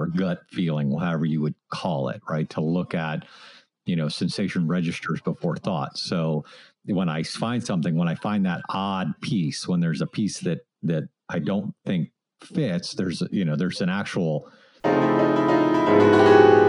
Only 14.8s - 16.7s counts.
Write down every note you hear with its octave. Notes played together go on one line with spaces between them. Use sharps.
C#3 F3 A3 C4 D#4 F4
E4
D#4
E4
D#4 F4
E4
G#2 F3 G#3 B3 E4
E4 F#4
E4 F#4
G4
F#4 G#4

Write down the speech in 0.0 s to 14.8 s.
or gut feeling, however you would call it, right, to look at you know sensation registers before thought. So when I find something, when I find that odd piece, when there's a piece that that I don't think fits, there's you know there's an actual